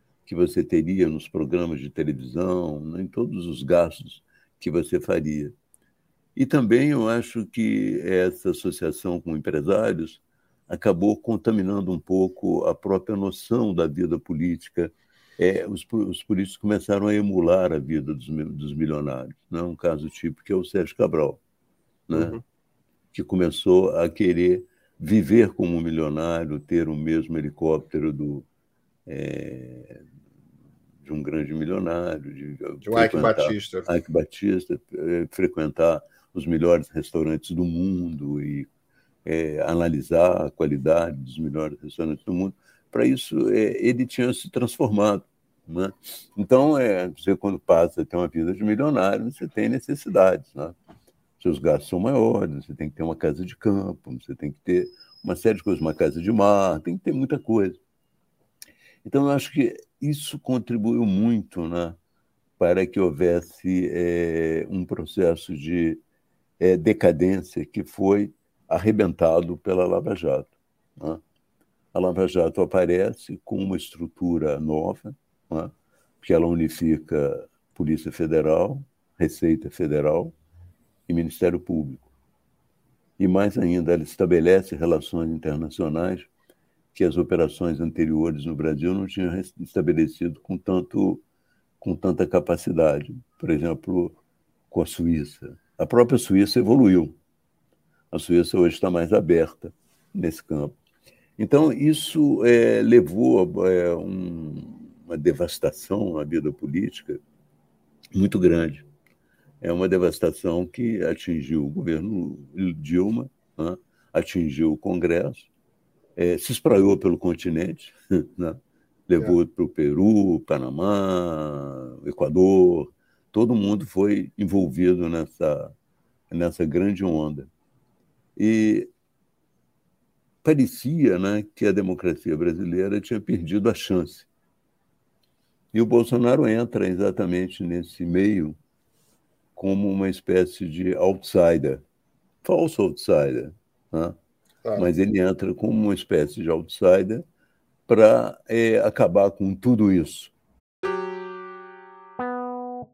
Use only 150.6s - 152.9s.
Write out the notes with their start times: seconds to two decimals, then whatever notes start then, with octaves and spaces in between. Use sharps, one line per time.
150.83 F#3 G4
152.19 B3